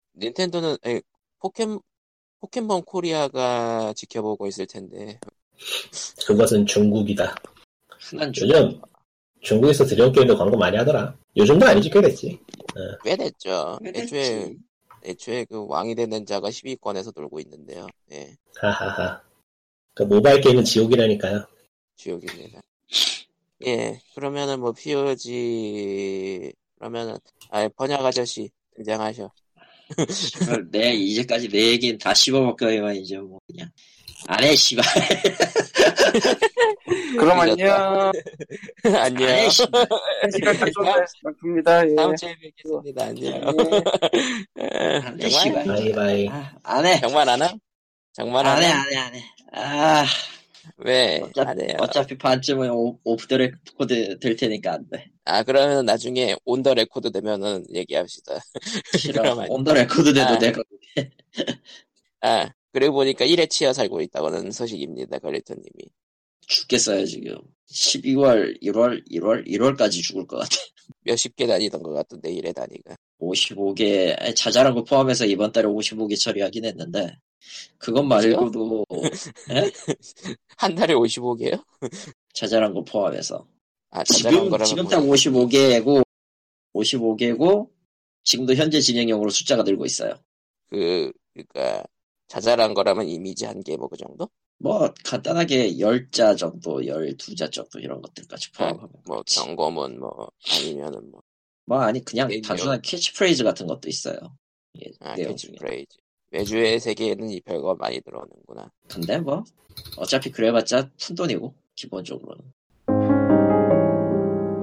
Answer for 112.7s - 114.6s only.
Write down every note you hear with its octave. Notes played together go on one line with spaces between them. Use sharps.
G#2 C4
C#4
G3 D#4
G#4
E3 C#5
G3